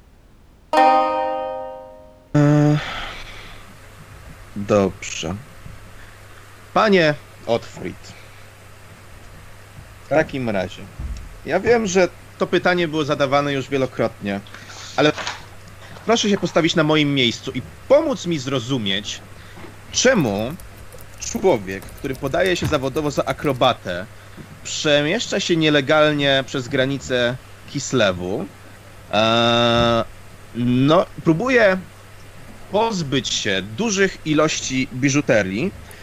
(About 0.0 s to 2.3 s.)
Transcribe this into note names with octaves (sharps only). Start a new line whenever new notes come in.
C4 D#4